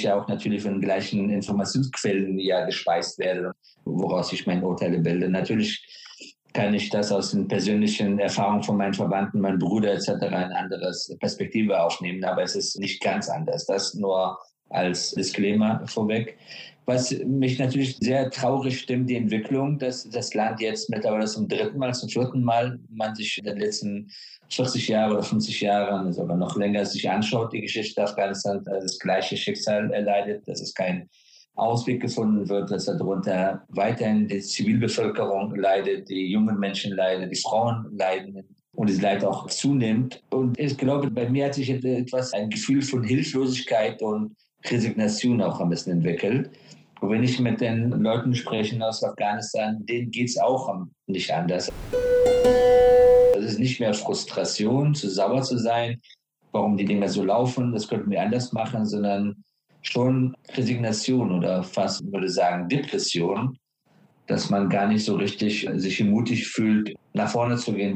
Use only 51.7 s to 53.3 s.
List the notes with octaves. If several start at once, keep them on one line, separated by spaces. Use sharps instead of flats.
B4
F5
B3